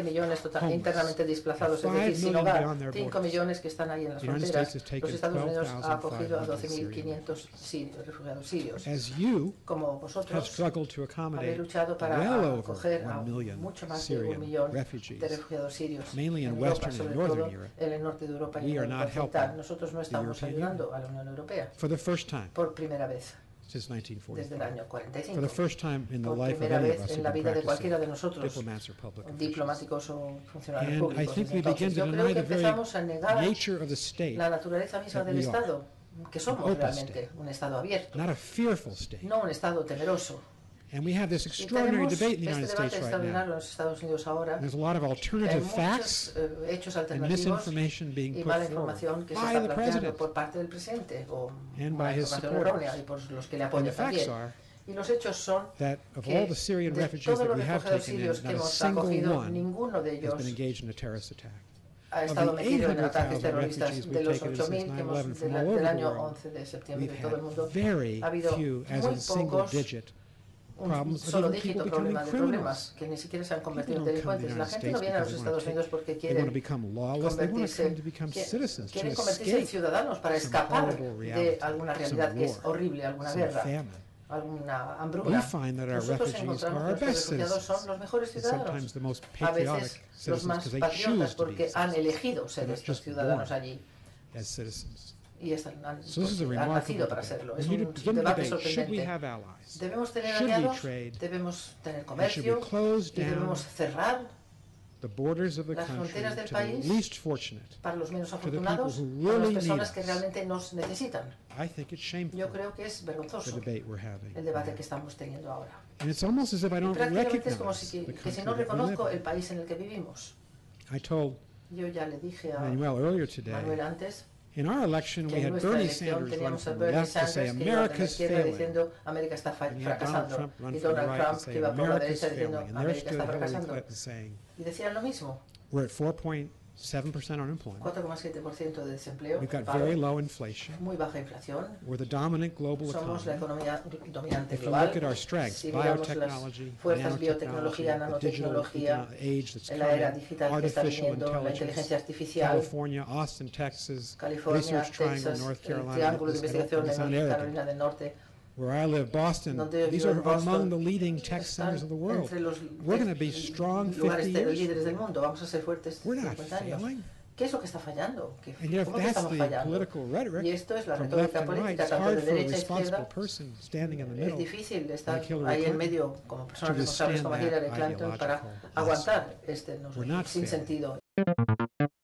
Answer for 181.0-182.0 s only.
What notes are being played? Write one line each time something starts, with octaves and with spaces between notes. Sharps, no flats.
G3
F3
A#2
A2
A#2
D3